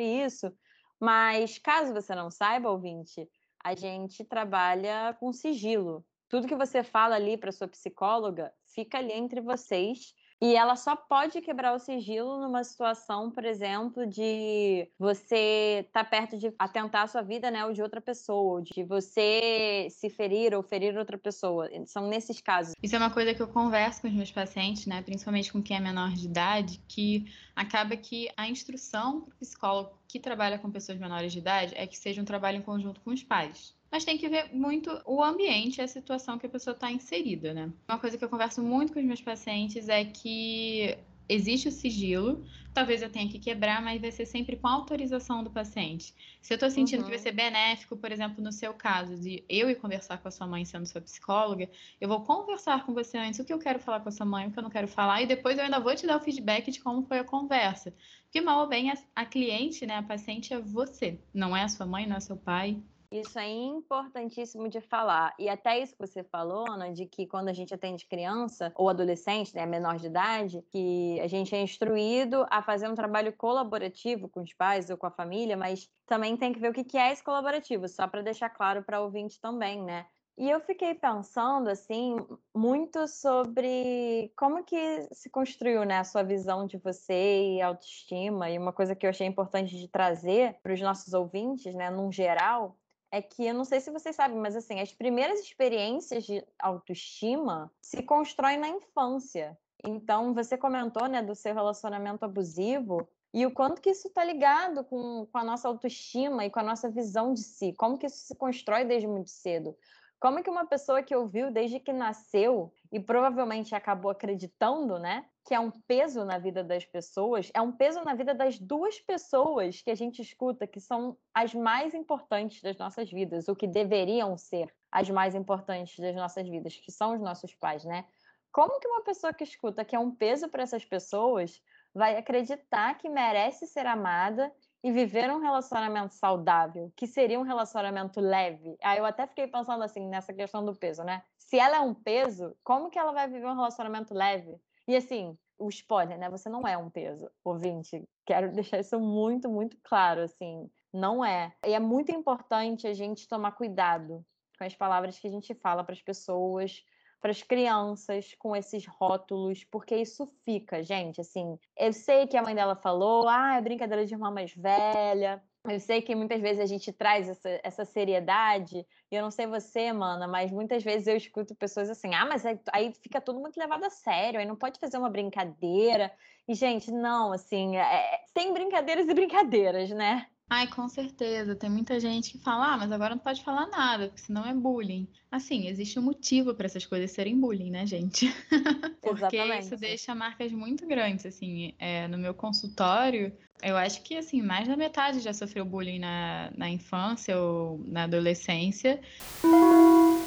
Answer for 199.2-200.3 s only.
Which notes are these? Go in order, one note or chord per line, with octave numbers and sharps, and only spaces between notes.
E4
F5
F#4
E4